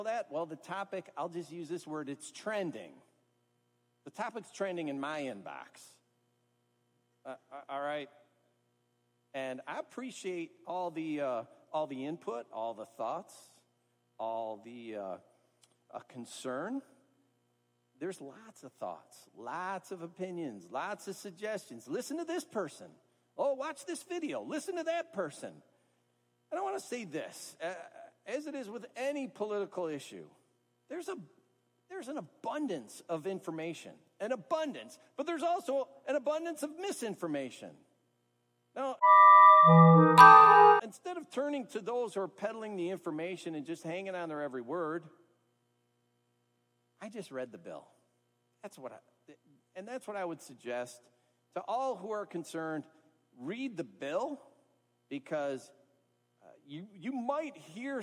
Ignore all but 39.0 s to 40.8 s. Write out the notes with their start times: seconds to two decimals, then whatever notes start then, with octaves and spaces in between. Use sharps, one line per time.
39.03 D#5 B5 D6
39.65 E3
39.92 D#4 A#4
40.18 A4 G5 A5 B5 D6 D#6 G6
40.48 G#4 A#4 G#5 A#5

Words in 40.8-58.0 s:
instead of turning to those who are peddling the information and just hanging on their every word, I just read the bill. That's what I, and that's what I would suggest to all who are concerned. Read the bill because uh, you, you might hear